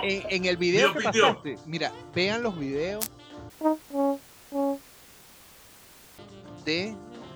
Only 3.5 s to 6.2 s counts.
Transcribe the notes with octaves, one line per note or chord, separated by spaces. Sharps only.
D#4
C#4
C#4